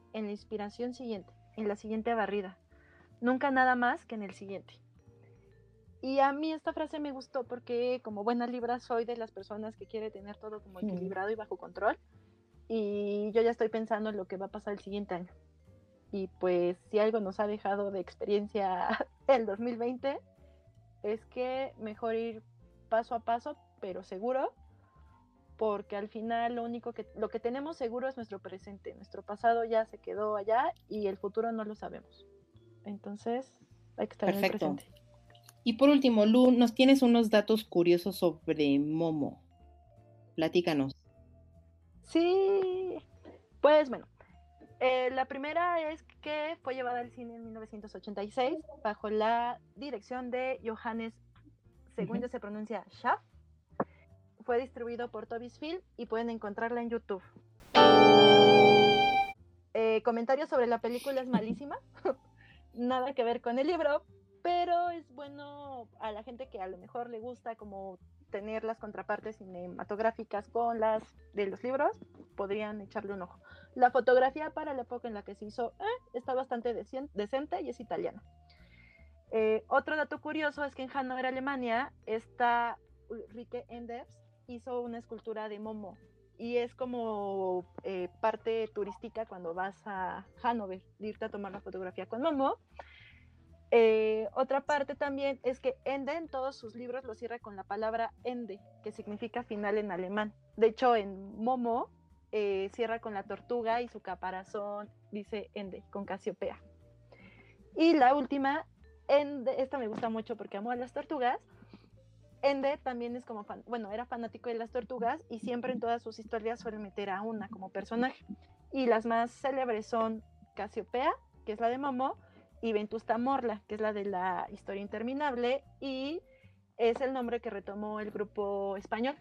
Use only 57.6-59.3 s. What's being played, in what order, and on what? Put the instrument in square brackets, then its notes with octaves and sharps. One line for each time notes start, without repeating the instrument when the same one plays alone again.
[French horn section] D2 B2 G#3 [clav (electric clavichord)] B3 D4 A4 [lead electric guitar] G5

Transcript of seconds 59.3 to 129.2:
Eh, comentarios sobre la película es malísima, nada que ver con el libro, pero es bueno a la gente que a lo mejor le gusta como tener las contrapartes cinematográficas con las de los libros, podrían echarle un ojo. La fotografía para la época en la que se hizo eh, está bastante decente y es italiana. Eh, otro dato curioso es que en Hannover, Alemania, esta Ulrike Enders hizo una escultura de Momo y es como eh, parte turística cuando vas a Hanover, irte a tomar la fotografía con Momo. Eh, otra parte también es que Ende en todos sus libros lo cierra con la palabra Ende, que significa final en alemán. De hecho, en Momo eh, cierra con la tortuga y su caparazón dice Ende, con Casiopea. Y la última, Ende, esta me gusta mucho porque amo a las tortugas. Ende también es como, fan, bueno, era fanático de las tortugas y siempre en todas sus historias suele meter a una como personaje. Y las más célebres son Casiopea, que es la de Momo, y Ventusta Morla, que es la de la historia interminable, y es el nombre que retomó el grupo español